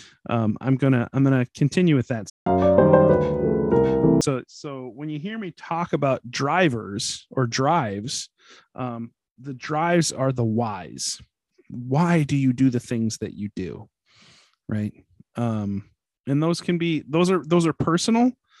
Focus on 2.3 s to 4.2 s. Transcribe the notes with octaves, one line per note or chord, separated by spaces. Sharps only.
F#2 F5
D5
D#3 G3 C5
C5
D2 B4
C#3 F3 A3
C2 A#4
C3 E3 A3